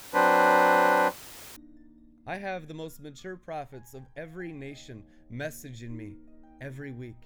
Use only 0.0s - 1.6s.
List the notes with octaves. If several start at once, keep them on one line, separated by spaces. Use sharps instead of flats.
F#3 C4 D4 B4 C5